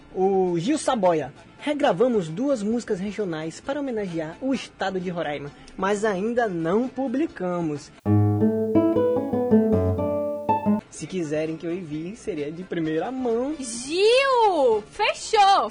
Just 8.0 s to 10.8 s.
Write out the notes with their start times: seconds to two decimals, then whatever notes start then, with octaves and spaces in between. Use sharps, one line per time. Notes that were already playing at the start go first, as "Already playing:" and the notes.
8.06 G#2
8.40 A3
8.75 E4
8.96 B4
9.16 C#4
9.33 B3
9.51 A3
9.72 F#2
9.98 D4
10.49 A5
10.66 G#3